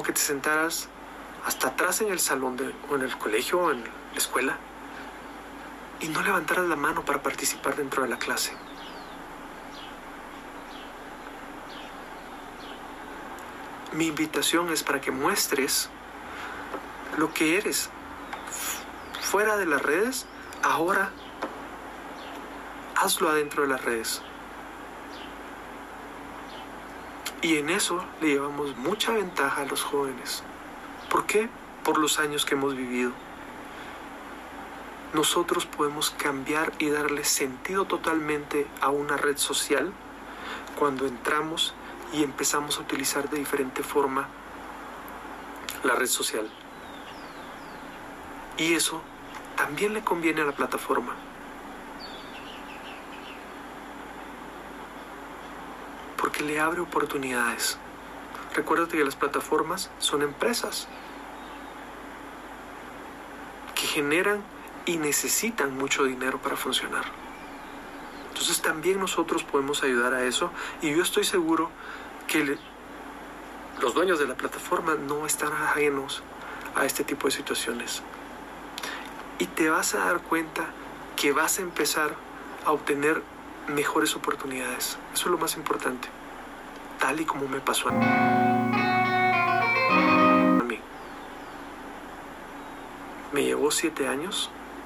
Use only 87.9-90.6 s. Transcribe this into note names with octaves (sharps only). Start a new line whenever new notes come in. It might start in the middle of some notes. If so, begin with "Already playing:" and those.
Already playing: A#2 G#3 C4
F#4
G#4
F#4
F#4
F4
F#4
A#4
C5
F#3 C4 D#4 D#5
C#5
D#5
D#5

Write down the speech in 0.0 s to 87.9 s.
que te sentaras hasta atrás en el salón de, o en el colegio o en la escuela y no levantaras la mano para participar dentro de la clase. Mi invitación es para que muestres lo que eres fuera de las redes, ahora hazlo adentro de las redes. Y en eso le llevamos mucha ventaja a los jóvenes. ¿Por qué? Por los años que hemos vivido. Nosotros podemos cambiar y darle sentido totalmente a una red social cuando entramos y empezamos a utilizar de diferente forma la red social. Y eso también le conviene a la plataforma. Le abre oportunidades. Recuérdate que las plataformas son empresas que generan y necesitan mucho dinero para funcionar. Entonces también nosotros podemos ayudar a eso y yo estoy seguro que los dueños de la plataforma no están ajenos a este tipo de situaciones. Y te vas a dar cuenta que vas a empezar a obtener mejores oportunidades. Eso es lo más importante tal y como me pasó